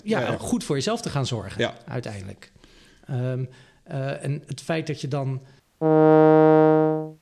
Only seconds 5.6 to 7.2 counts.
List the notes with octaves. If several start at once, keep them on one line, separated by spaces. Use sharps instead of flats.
D#3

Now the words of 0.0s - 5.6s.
ja, goed voor jezelf te gaan zorgen, Ja. uiteindelijk. Ehm, eh, en het feit dat je dan